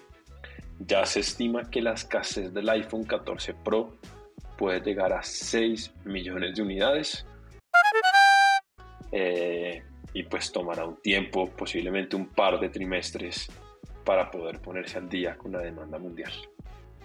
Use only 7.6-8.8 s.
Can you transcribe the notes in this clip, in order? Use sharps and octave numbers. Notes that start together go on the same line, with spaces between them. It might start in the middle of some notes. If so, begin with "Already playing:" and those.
F5
G#5
A4
F#5
G5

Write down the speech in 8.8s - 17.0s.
eh, y pues tomará un tiempo, posiblemente un par de trimestres, para poder ponerse al día con la demanda mundial.